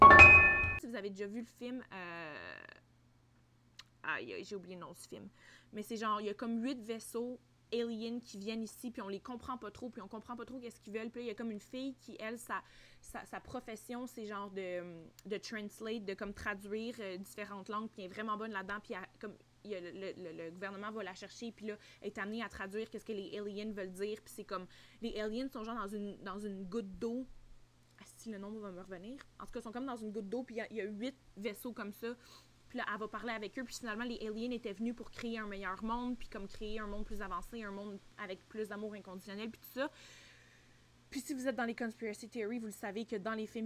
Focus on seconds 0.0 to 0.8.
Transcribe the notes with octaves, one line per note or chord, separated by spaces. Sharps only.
C#6
A6
D#7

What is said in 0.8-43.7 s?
si vous avez déjà vu le film. Euh... Ah, j'ai oublié le nom du film. Mais c'est genre, il y a comme huit vaisseaux aliens qui viennent ici, puis on les comprend pas trop, puis on comprend pas trop qu'est-ce qu'ils veulent. Puis il y a comme une fille qui, elle, sa, sa, profession, c'est genre de, de translate, de comme traduire euh, différentes langues, puis elle est vraiment bonne là-dedans, puis comme le, gouvernement va la chercher, puis là, est amenée à traduire qu'est-ce que les aliens veulent dire, puis c'est comme, les aliens sont genre dans une, dans une goutte d'eau, ah, si le nom va me revenir, en tout cas, ils sont comme dans une goutte d'eau, puis il y, a huit vaisseaux comme ça, puis là, elle va parler avec eux, puis finalement, les aliens étaient venus pour créer un meilleur monde, puis comme créer un monde plus avancé, un monde avec plus d'amour inconditionnel, puis tout ça. Puis si vous êtes dans les conspiracy theories, vous le savez que dans les films,